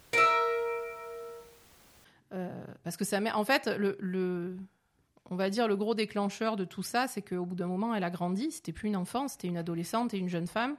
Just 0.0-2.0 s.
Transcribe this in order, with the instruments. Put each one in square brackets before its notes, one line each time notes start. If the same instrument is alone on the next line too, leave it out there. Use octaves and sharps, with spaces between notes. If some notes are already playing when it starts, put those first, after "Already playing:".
[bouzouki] A#4 E5